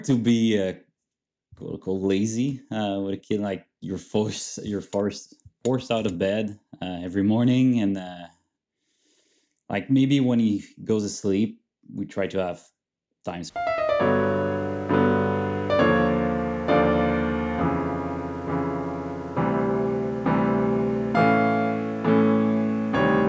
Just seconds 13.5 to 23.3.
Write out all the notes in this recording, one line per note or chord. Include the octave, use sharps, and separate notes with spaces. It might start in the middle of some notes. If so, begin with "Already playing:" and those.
F5
E5
D#5
D5
G2 D3 F#3 B3 C#5
G2 D3 F#3 B3
D5
D#2 D3 F3 A#3 C#5
D#2 D3 F3 A#3 D5
F2 C#3 E3
F2 C#3 E3
D2 C3 E3 G3
D2 C3 E3 G3
A2 E3 A3 C#4 F5
A2 E3 A3 C#4
D2 C3 D#3 G3 C#5